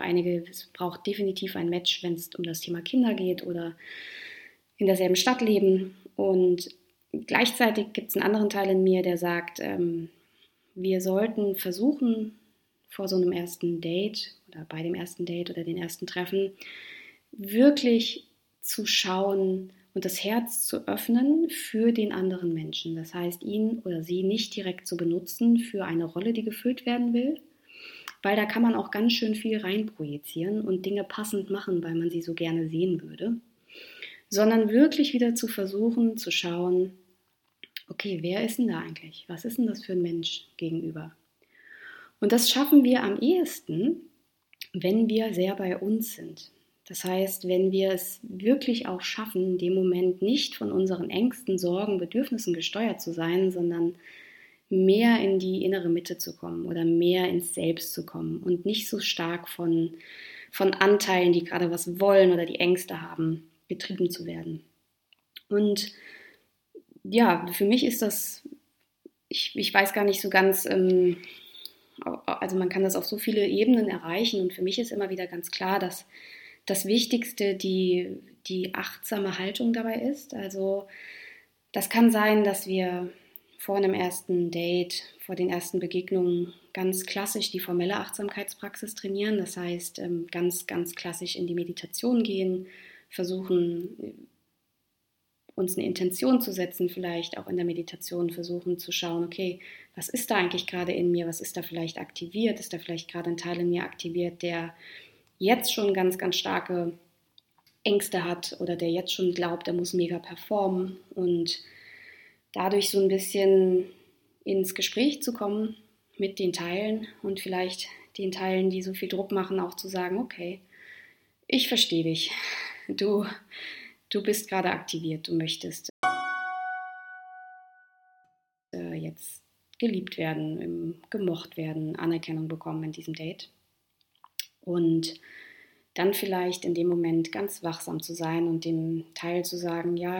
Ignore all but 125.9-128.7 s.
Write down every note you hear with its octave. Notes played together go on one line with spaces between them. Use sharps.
F#5 C#6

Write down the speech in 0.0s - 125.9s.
einige, es braucht definitiv ein Match, wenn es um das Thema Kinder geht oder in derselben Stadt leben. Und gleichzeitig gibt es einen anderen Teil in mir, der sagt, ähm, wir sollten versuchen, vor so einem ersten Date oder bei dem ersten Date oder den ersten Treffen wirklich zu schauen und das Herz zu öffnen für den anderen Menschen. Das heißt, ihn oder sie nicht direkt zu benutzen für eine Rolle, die gefüllt werden will, weil da kann man auch ganz schön viel reinprojizieren und Dinge passend machen, weil man sie so gerne sehen würde, sondern wirklich wieder zu versuchen zu schauen, okay, wer ist denn da eigentlich? Was ist denn das für ein Mensch gegenüber? Und das schaffen wir am ehesten, wenn wir sehr bei uns sind. Das heißt, wenn wir es wirklich auch schaffen, in dem Moment nicht von unseren Ängsten, Sorgen, Bedürfnissen gesteuert zu sein, sondern mehr in die innere Mitte zu kommen oder mehr ins Selbst zu kommen und nicht so stark von, von Anteilen, die gerade was wollen oder die Ängste haben, getrieben zu werden. Und ja, für mich ist das, ich, ich weiß gar nicht so ganz, ähm, also man kann das auf so viele Ebenen erreichen und für mich ist immer wieder ganz klar, dass das Wichtigste die, die achtsame Haltung dabei ist. Also das kann sein, dass wir vor einem ersten Date, vor den ersten Begegnungen ganz klassisch die formelle Achtsamkeitspraxis trainieren. Das heißt, ähm, ganz, ganz klassisch in die Meditation gehen, versuchen, uns eine Intention zu setzen, vielleicht auch in der Meditation versuchen zu schauen, okay, was ist da eigentlich gerade in mir, was ist da vielleicht aktiviert, ist da vielleicht gerade ein Teil in mir aktiviert, der jetzt schon ganz, ganz starke Ängste hat oder der jetzt schon glaubt, er muss mega performen? Und dadurch so ein bisschen ins Gespräch zu kommen mit den Teilen und vielleicht den Teilen, die so viel Druck machen, auch zu sagen, okay, ich verstehe dich. Du, du bist gerade aktiviert, du möchtest